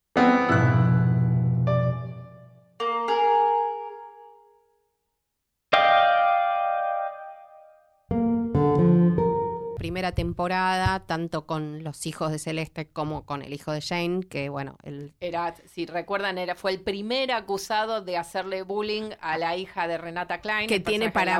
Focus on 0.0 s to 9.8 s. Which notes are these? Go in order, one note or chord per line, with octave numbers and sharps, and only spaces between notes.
E3 B3 C4
F1 G#2 B2 E4 F#6
D5
A#3
G#4 A#4
D5 D#5 F5 G5
A#3
D3
F3
A#4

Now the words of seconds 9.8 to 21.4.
primera temporada, tanto con los hijos de Celeste como con el hijo de Jane, que bueno, el... Era, si recuerdan, era, fue el primer acusado de hacerle bullying a la hija de Renata Klein. Que tiene para